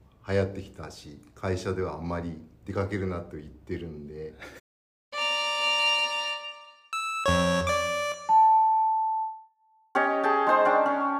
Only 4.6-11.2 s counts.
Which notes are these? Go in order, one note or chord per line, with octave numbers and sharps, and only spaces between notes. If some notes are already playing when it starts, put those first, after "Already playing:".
D5 A#5
E6
F2 C#5
D5 D6
A5
C#4 G4 C#5 D#5
G#4 G5 A5
G#3 D#4 C5 A5
C#4 D4 G5
C#4